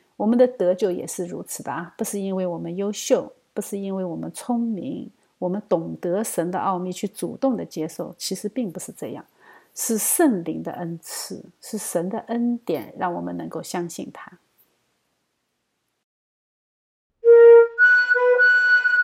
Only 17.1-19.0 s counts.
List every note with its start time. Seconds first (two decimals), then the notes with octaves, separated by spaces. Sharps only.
17.24 A#4
17.79 F#6
18.15 B4
18.36 F#6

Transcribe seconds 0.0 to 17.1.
我们的得救也是如此的啊，不是因为我们优秀，不是因为我们聪明。我们懂得神的奥秘，去主动的接受，其实并不是这样，是圣灵的恩赐，是神的恩典，让我们能够相信他。